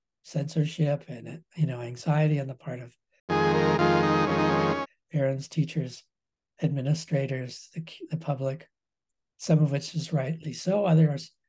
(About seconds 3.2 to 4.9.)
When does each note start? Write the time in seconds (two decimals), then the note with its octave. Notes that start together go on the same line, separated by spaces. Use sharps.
3.29 F2 D#3 G#3 G#4
3.54 A#4
3.78 F2 D#3 G#3 F4
4.03 D#4
4.27 F2 D#3 G#3 C#4
4.39 D#4
4.49 C#4